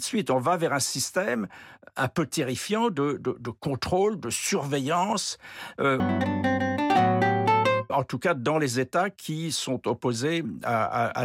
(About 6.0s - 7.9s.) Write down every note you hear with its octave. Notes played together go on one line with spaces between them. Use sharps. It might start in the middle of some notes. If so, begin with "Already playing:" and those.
Already playing: G2 F#3 B3
E4
C4
D4
C4
C4
D4
G4
A2 F#3 B3 F#4
G4
A4
C5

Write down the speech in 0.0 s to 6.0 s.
suite. On va vers un système un peu terrifiant de, contrôle, de surveillance, euh,